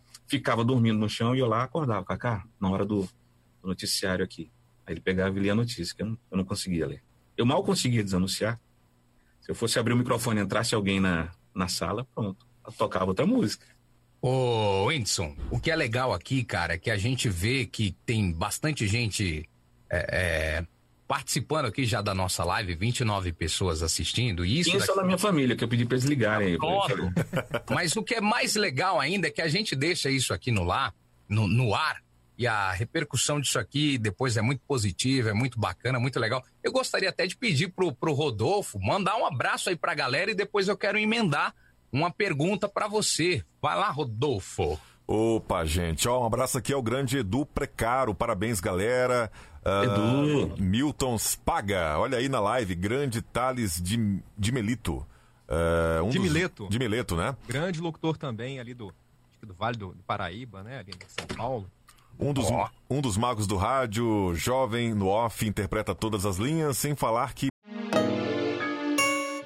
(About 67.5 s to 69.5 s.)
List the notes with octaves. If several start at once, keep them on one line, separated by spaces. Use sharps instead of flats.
G#3 A#3
G#1 G#2 B2 E3 D4 F4 A4 D#5
D4 D#6 G#6 C#7
C#5